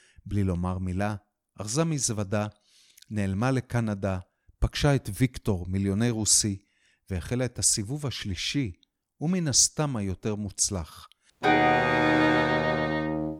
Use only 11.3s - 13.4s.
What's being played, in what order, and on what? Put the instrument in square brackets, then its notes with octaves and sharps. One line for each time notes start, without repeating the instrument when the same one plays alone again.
[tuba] D#2 [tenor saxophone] B2 [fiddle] D#4 [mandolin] G#4 F#5 G5